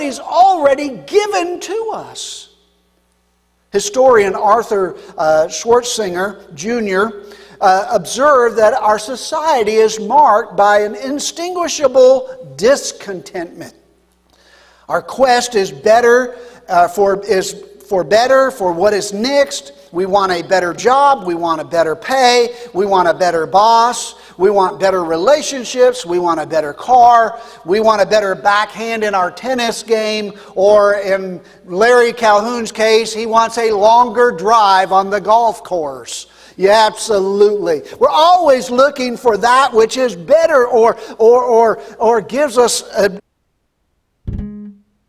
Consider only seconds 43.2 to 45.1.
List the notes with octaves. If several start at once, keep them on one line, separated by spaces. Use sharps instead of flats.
G#2
G3
G#3